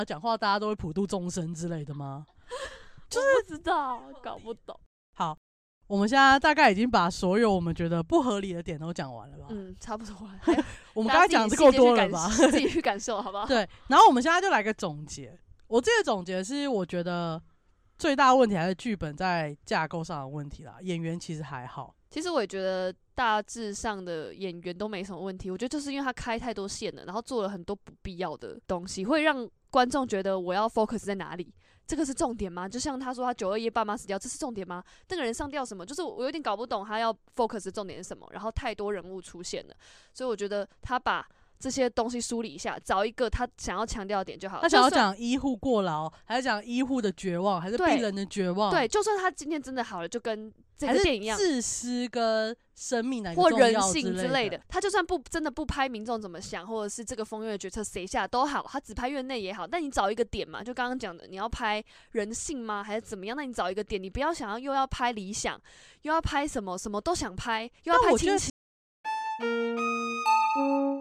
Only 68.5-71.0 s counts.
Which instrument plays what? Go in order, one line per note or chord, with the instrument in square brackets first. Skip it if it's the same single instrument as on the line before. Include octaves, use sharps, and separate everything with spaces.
[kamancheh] A5
[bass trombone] A#3 [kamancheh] A#4
[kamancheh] D#6
[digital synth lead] A5
[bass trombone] C#4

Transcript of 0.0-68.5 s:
讲话大家都会普度众生之类的吗？就是不知道，搞不懂。好，我们现在大概已经把所有我们觉得不合理的点都讲完了吧？嗯，差不多了。我们刚才讲的够多了吧？自己去感受，好不好？对，然后我们现在就来个总结。我这个总结是，我觉得最大问题还是剧本在架构上的问题啦，演员其实还好。其实我也觉得大致上的演员都没什么问题。我觉得就是因为他开太多线了，然后做了很多不必要的东西，会让观众觉得我要 focus 在哪里。这个是重点吗？就像他说他九二一爸妈死掉，这是重点吗？那个人上吊什么？就是我有点搞不懂他要 focus 重点是什么。然后太多人物出现了，所以我觉得他把这些东西梳理一下，找一个他想要强调的点就好。他想要讲医护过劳，还是讲医护的绝望，还是病人的绝望？对，就算他今天真的好了，就跟这个电影一样，自私跟生命哪个或人性之之类的的。。他就算不真的不拍民众怎么想，或者是这个风院的决策谁下都好，他只拍院内也好，但你找一个点嘛，就刚刚讲的，你要拍人性吗？还是怎么样？那你找一个点，你不要想要又要拍理想，又要拍什么什么都想拍，又要拍亲情。